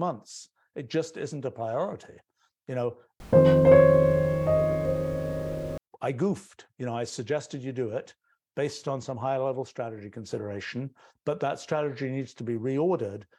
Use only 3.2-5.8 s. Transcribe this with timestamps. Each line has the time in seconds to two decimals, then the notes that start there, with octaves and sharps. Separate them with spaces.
3.32 F2 D#3 C5
3.65 C5
3.71 C#5
4.47 D#5
4.85 C5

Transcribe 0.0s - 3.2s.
months, it just isn't a priority. You know,